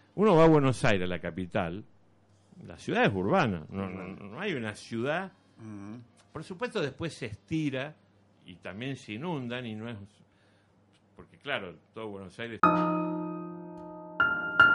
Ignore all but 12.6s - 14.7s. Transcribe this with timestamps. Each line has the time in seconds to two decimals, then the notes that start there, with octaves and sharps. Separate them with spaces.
12.63 F3 D#4 D#6
14.20 F6
14.60 F6